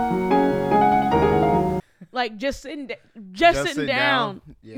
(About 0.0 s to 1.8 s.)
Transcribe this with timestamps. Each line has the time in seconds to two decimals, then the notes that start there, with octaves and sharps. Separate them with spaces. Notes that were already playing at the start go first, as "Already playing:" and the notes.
Already playing: A#3 F#5
0.10 F#3
0.30 C#4 G#4 G#5
0.51 C#3
0.71 G#3 G#4 G#5
0.81 F#5
0.92 C#3 F#5
1.02 F#5
1.11 D#2 A#4 A#5
1.22 G#4 G#5
1.32 D#2 F#5
1.43 F5
1.52 F#3